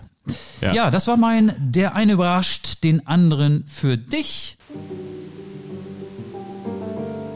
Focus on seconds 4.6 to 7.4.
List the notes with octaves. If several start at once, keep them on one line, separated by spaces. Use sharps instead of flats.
D4
G2 D#3 D#4
G2 F#3 F#4
D#3
F#3
G3
D3
G2 F#3 F#4
G3
G3
A#2
G3 G4
G3 G4
G2 A#3 A#4
G2 A3 A4
D3 A#3 A#4